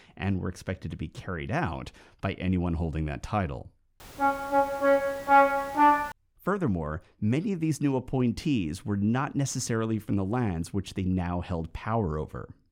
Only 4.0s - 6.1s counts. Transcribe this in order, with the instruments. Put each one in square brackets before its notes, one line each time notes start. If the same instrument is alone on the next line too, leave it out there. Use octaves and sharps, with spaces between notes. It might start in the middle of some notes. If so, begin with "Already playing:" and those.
[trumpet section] C#4
C#4
C#4
C#4
D4